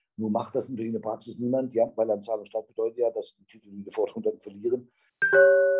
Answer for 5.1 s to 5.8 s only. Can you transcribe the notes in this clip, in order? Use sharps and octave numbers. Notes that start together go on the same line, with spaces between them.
G6
G4 C#5 F#6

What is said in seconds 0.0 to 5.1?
Nun macht das natürlich in der Praxis niemand, ja, weil an Zahlung statt bedeutet ja, dass die titulierte Forderung dann verlieren.